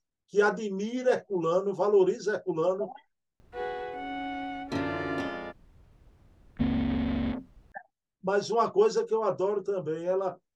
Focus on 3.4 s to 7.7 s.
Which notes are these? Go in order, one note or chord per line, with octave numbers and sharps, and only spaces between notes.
F#4 G#4 B4
C#4 F#5
F#2 D3 E3 F4 D5
F2 G#3
F#1 C#2 A#3 C4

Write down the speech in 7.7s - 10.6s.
mas uma coisa que eu adoro também, ela